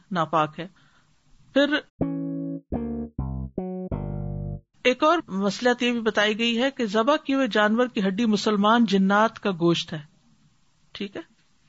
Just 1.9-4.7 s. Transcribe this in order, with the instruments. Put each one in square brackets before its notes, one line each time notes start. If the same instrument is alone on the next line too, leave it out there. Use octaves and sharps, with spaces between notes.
[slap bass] E3 C#4
D2 G3 A#3
C2
F#3
G1 A#2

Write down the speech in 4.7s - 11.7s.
ایک اور مسئلہ یہ بھی بتائی گئی ہے کہ ذبح کی ہوئے جانور کی ہڈی مسلمان جنات کا گوشت ہے ٹھیک ہے